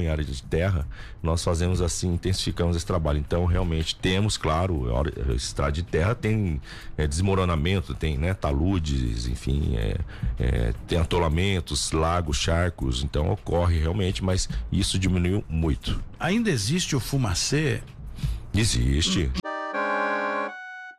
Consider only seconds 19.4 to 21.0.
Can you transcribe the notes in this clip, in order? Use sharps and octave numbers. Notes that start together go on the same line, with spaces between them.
D#4 G4 D5
G#3 C#4 D4 C5 C#5 G5
F#5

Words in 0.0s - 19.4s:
em área de terra, nós fazemos assim, intensificamos esse trabalho. Então realmente temos, claro, de terra tem é, desmoronamento, tem né, taludes, enfim, é, é, tem atolamentos, lagos, charcos, então ocorre realmente, mas isso diminuiu muito. Ainda existe o fumacê? Existe,